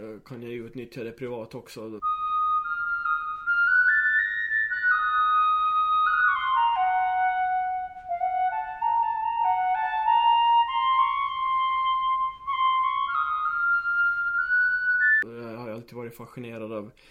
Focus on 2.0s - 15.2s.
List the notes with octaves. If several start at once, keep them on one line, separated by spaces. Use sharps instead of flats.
D#6
F6
F6
D#6
F6
F#6
A6
A#6
A6
F#6
D#6
F#6
F6
D#6
C#6
C6
A#5
F#5
F5
F#5
A5
A#5
A5
A#5
F#5
A5
A#5
C6
C#6
C6
C#6
C6
C#6
F6
D#6
F6
F#6
A6